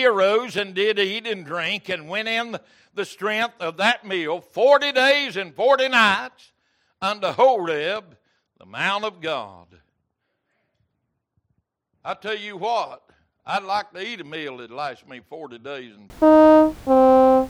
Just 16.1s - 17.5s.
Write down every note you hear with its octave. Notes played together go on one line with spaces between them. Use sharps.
D#4
C4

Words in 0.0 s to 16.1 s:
arose and did eat and drink, and went in the strength of that meal forty days and forty nights unto Horeb, the Mount of God. I tell you what, I'd like to eat a meal that lasts me 40 days and